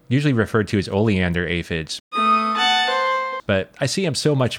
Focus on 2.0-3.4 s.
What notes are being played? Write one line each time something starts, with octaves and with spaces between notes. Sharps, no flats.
A3 D#6
F#5 A5
C5